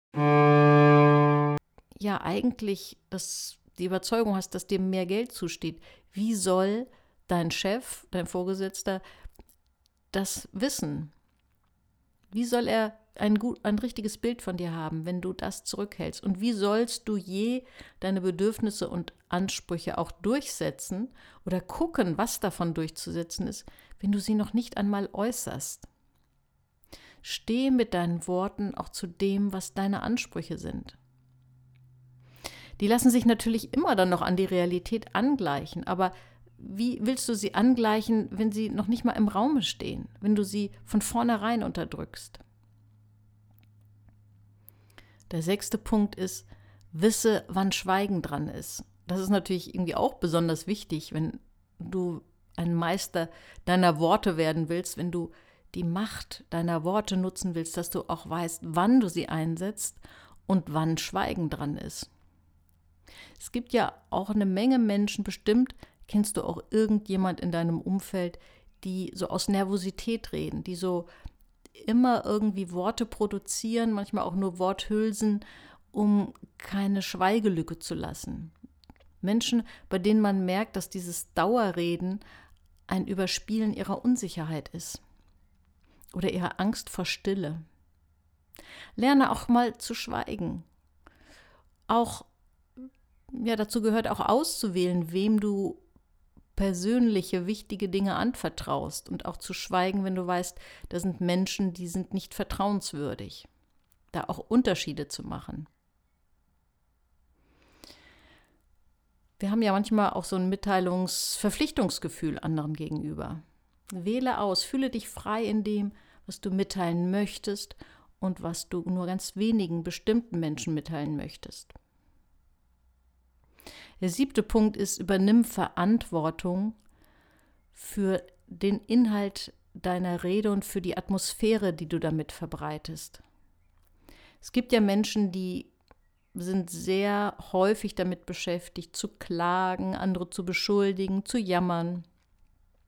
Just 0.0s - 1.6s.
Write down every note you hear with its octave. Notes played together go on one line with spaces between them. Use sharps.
D3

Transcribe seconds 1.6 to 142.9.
ja eigentlich das, die Überzeugung hast, dass dir mehr Geld zusteht, wie soll dein Chef, dein Vorgesetzter das wissen? Wie soll er ein, gut, ein richtiges Bild von dir haben, wenn du das zurückhältst? Und wie sollst du je deine Bedürfnisse und Ansprüche auch durchsetzen oder gucken, was davon durchzusetzen ist, wenn du sie noch nicht einmal äußerst? Steh mit deinen Worten auch zu dem, was deine Ansprüche sind. Die lassen sich natürlich immer dann noch an die Realität angleichen, aber wie willst du sie angleichen, wenn sie noch nicht mal im Raume stehen, wenn du sie von vornherein unterdrückst? Der sechste Punkt ist, wisse, wann Schweigen dran ist. Das ist natürlich irgendwie auch besonders wichtig, wenn du ein Meister deiner Worte werden willst, wenn du die Macht deiner Worte nutzen willst, dass du auch weißt, wann du sie einsetzt und wann Schweigen dran ist. Es gibt ja auch eine Menge Menschen, bestimmt kennst du auch irgendjemand in deinem Umfeld, die so aus Nervosität reden, die so immer irgendwie Worte produzieren, manchmal auch nur Worthülsen, um keine Schweigelücke zu lassen. Menschen, bei denen man merkt, dass dieses Dauerreden ein Überspielen ihrer Unsicherheit ist oder ihrer Angst vor Stille. Lerne auch mal zu schweigen. Auch ja, dazu gehört auch auszuwählen, wem du persönliche, wichtige Dinge anvertraust und auch zu schweigen, wenn du weißt, da sind Menschen, die sind nicht vertrauenswürdig. Da auch Unterschiede zu machen. Wir haben ja manchmal auch so ein Mitteilungsverpflichtungsgefühl anderen gegenüber. Wähle aus, fühle dich frei in dem, was du mitteilen möchtest und was du nur ganz wenigen bestimmten Menschen mitteilen möchtest. Der siebte Punkt ist, übernimm Verantwortung für den Inhalt deiner Rede und für die Atmosphäre, die du damit verbreitest. Es gibt ja Menschen, die sind sehr häufig damit beschäftigt, zu klagen, andere zu beschuldigen, zu jammern.